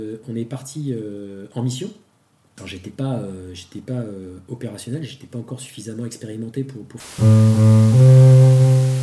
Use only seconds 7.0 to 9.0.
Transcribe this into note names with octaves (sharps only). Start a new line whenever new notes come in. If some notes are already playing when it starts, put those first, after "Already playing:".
A2
A2
C3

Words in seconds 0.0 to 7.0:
on est parti en mission. Alors j'étais pas, euh, j'étais pas euh, opérationnel, j'étais pas encore suffisamment expérimenté pour, pour